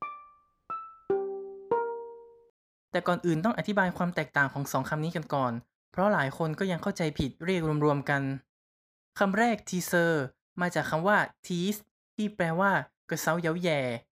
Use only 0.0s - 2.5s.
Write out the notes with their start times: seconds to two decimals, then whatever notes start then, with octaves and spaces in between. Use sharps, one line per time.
0.02 D6
0.70 E6
1.10 G4
1.71 A#4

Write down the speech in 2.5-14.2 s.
แต่ก่อนอื่นต้องอธิบายความแตกต่างของสองคำนี้กันก่อนเพราะหลายคนก็ยังเข้าใจผิดเรียกรวมๆกัน คำแรก teaser มาจากคำว่า tease ที่แปลว่ากระเซ้าเย้าแหย่